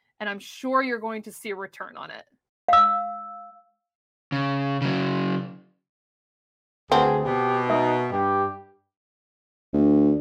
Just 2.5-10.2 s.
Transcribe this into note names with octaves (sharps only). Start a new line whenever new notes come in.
F5 E6
C#3
C#3 F#3
D2 C4 G#4 B4 F#5 A5
B2 G4
D#4 A#4 E5 D#6
G2 G4
D2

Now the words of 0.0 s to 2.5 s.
and I'm sure you're going to see a return on it.